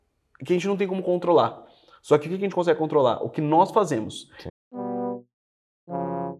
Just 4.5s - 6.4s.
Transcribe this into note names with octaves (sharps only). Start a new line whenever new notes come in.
B2 G3 B3
F#2 C#3 F3